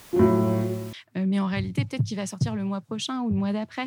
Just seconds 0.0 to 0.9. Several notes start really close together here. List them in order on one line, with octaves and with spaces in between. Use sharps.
F3 F#3 A2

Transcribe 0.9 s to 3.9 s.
euh, mais en réalité, peut-être qu'il va sortir le mois prochain ou le mois d'après.